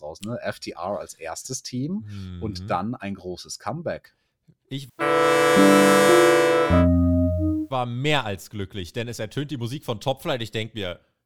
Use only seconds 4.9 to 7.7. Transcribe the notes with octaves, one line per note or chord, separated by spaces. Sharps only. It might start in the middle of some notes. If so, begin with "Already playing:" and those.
A#2 D3 E4 B4
G3 D4
F4
F2 C4 D#5
D#4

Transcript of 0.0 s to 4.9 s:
raus. Ne? FTR als erstes Team mhm. und dann ein großes Comeback. Ich